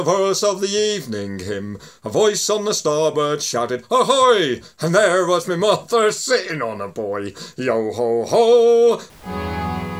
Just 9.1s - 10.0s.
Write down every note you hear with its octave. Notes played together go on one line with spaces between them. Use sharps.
E2 G2 F#3 B3 G#4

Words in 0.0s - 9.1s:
verse of the evening hymn, a voice on the starboard shouted, Ahoy! And there was my mother sitting on a buoy. Yo ho ho,